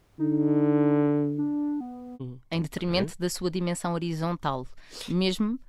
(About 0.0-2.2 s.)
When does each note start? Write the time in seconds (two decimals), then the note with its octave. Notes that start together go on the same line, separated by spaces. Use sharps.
0.19 D3 D#4
1.38 D4
1.80 B3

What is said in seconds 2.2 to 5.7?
Hum, em detrimento da sua dimensão horizontal. Mesmo